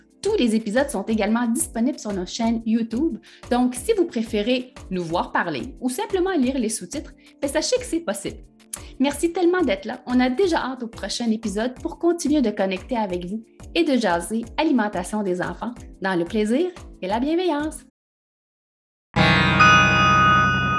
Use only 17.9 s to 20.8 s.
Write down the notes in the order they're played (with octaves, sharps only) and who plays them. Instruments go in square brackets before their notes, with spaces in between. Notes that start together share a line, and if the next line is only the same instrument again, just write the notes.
[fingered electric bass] C2 F#2 [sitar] D#3 E3
[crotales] D#6 F#6 D#7